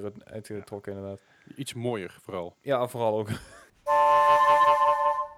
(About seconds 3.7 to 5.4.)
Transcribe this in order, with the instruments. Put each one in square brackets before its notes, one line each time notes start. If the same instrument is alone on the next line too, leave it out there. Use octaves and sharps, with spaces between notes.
[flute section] D5 A5 C6